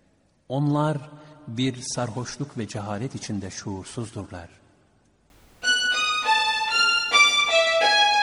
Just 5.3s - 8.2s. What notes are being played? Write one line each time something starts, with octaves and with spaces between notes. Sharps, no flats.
F#6
D#6
A5
F6
D6
E5
G#5